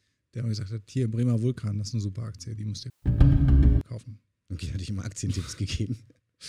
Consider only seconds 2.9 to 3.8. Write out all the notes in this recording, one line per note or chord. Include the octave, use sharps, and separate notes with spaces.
A#1 A#2
C#3
C#3
C#2
A#1 E2